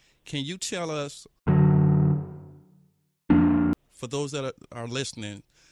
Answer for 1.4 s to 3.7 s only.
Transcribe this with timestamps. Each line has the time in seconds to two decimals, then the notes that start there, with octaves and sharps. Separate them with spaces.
1.47 F#2 D3 F#3
3.30 F2 F3 A#3 D4